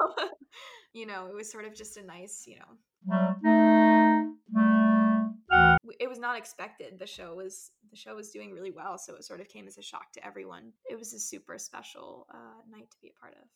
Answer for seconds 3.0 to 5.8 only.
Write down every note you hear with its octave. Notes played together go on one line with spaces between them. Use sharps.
F#3 G3 A3
A3 D#4
G3 A3
D2 E3 F#4 F#5 G5 F6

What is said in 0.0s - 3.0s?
you know, it was sort of just a nice, you know,